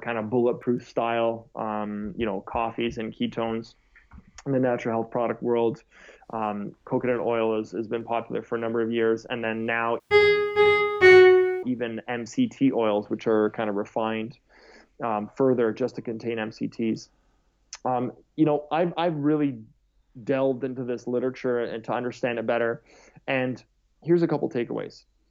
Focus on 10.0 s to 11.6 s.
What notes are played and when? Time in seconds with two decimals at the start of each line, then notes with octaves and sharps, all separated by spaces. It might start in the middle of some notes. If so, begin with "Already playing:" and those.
10.11 G#4
10.57 G#4
11.02 F#4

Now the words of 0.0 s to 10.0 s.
kind of bulletproof style, um, you know, coffees and ketones in the natural health product world. Um, coconut oil has, has been popular for a number of years, and then now